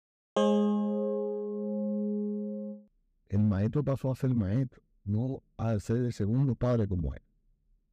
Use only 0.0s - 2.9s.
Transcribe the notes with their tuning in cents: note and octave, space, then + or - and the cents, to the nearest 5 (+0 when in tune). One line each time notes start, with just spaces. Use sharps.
G#3 +0 G#4 +0 C5 +40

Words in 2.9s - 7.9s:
el maestro pasó a ser maestro, no a ser el segundo padre como él.